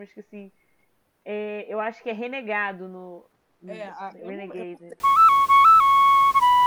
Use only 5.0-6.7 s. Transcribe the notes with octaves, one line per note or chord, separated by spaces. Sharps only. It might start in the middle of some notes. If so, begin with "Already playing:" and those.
C#6
E6
C#6
C#6
E6
C#6
C#6
B5